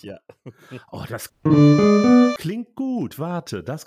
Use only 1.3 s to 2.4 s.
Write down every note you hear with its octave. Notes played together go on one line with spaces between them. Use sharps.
D#3
D3 D5
G#3
B3